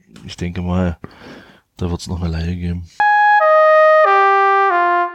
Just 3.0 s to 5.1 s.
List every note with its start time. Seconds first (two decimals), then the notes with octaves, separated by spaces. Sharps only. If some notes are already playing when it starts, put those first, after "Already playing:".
Already playing: G#5
3.41 D#5
4.06 G4
4.71 F4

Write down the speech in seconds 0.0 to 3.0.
Ich denke mal, da wird es noch eine Leihe geben.